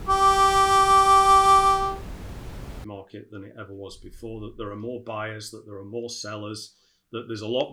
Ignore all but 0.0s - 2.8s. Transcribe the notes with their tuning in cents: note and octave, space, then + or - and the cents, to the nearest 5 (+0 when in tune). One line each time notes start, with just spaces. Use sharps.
G4 -10 D6 +0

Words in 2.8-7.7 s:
market than it ever was before. That there are more buyers, that there are more sellers, that there's a lot